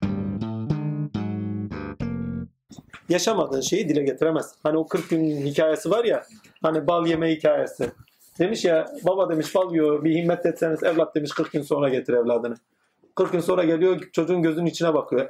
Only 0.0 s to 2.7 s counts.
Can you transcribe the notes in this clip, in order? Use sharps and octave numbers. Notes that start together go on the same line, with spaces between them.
D1 D2 G2 G3
A2
D3 D#3 G#3
G#2 F#3
D2 G2
F1 A#3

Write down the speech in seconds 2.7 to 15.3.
Yaşamadığın şeyi dile getiremez. Hani o 40 gün hikayesi var ya. Hani bal yeme hikayesi. Demiş ya baba demiş bal yiyor bir himmet etseniz evlat demiş 40 gün sonra getir evladını. 40 gün sonra geliyor çocuğun gözünün içine bakıyor.